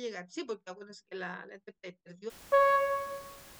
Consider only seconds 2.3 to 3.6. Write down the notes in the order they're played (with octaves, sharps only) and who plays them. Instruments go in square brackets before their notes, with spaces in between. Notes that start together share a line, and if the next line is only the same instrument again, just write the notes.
[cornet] C#5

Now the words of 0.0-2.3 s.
llegar. Sí, porque acuérdense que la, la perdió